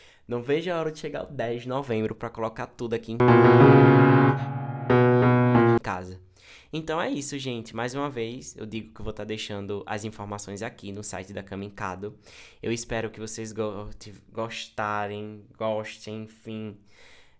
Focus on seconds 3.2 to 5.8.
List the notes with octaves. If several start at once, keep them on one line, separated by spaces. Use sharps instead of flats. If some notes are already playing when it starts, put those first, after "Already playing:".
Already playing: B2
A#2
B2
C#3
B2
B2
A#2